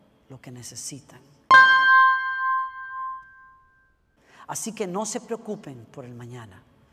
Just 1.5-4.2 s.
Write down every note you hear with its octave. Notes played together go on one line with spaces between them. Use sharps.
C6 G6